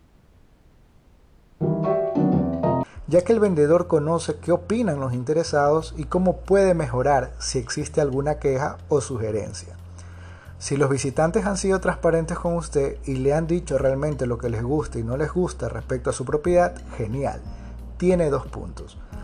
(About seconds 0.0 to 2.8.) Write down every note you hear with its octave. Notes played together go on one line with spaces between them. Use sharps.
D#3 E3 G3
F#4 G4 D5 E5 C#6
D3 D#3 F#3 B3 C4 D4
E2 E3 C4
F1 F2 A3 F4 D#5 A#5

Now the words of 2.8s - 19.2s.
ya que el vendedor conoce qué opinan los interesados y cómo puede mejorar si existe alguna queja o sugerencia. Si los visitantes han sido transparentes con usted y le han dicho realmente lo que les gusta y no les gusta respecto a su propiedad, genial. Tiene dos puntos.